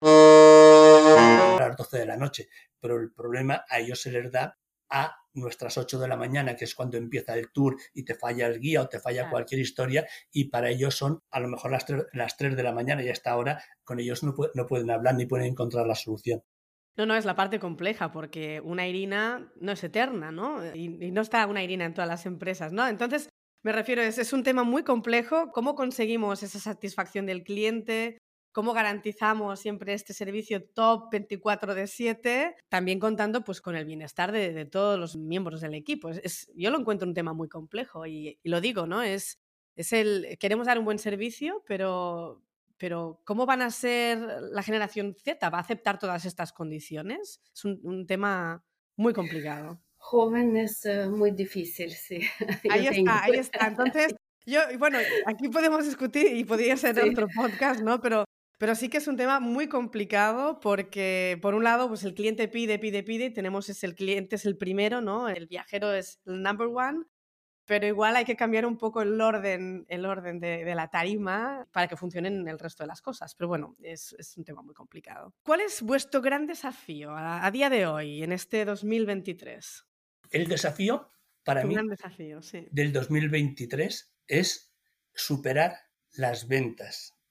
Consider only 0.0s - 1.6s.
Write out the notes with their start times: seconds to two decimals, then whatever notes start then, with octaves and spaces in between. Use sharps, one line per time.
0.05 D#3
1.16 A#2
1.37 F#3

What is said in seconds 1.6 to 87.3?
a las 12 de la noche, pero el problema a ellos se les da a nuestras 8 de la mañana, que es cuando empieza el tour y te falla el guía o te falla cualquier historia, y para ellos son a lo mejor las 3, las 3 de la mañana y hasta ahora con ellos no, no pueden hablar ni pueden encontrar la solución. No, no, es la parte compleja, porque una Irina no es eterna, ¿no? Y, no está una Irina en todas las empresas, ¿no? Entonces, me refiero, es, es un tema muy complejo. ¿Cómo conseguimos esa satisfacción del cliente? Cómo garantizamos siempre este servicio top 24 de 7, también contando pues con el bienestar de, todos los miembros del equipo. Es, yo lo encuentro un tema muy complejo y, lo digo, ¿no? Es, es el, queremos dar un buen servicio, pero, pero ¿cómo van a ser la generación Z? ¿Va a aceptar todas estas condiciones? Es un, tema muy complicado. Joven es eh, muy difícil, sí. Ahí está, ahí está. Entonces, yo, bueno, aquí podemos discutir y podría ser otro podcast, ¿no? Pero pero sí que es un tema muy complicado porque, por un lado, pues el cliente pide, pide, pide, y tenemos es el cliente es el primero, ¿no? El viajero es el number one, pero igual hay que cambiar un poco el orden, el orden de, la tarima para que funcionen el resto de las cosas. Pero bueno, es, un tema muy complicado. ¿Cuál es vuestro gran desafío a, día de hoy, en este 2023? El desafío, para mí, gran desafío, sí. del 2023 es superar las ventas